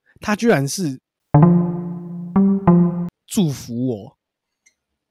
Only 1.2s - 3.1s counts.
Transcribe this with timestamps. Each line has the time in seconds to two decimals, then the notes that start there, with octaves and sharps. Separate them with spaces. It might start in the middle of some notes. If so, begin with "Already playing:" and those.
1.34 D3
1.42 F3
2.36 G3
2.67 F3